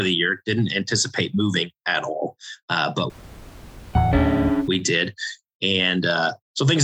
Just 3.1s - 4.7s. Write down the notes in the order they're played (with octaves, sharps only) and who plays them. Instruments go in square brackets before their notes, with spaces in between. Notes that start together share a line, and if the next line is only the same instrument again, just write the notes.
[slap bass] D1 E2 A2 [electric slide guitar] F#5
[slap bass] D1 D#2 A3 [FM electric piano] C#4 [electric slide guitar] D4 G#4 E5